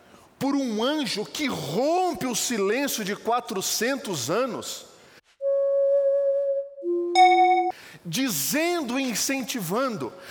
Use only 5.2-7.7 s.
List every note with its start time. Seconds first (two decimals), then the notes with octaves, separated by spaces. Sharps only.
5.42 C#5
6.83 F4
7.15 F#5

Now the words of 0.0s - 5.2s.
por um anjo que rompe o silêncio de 400 anos,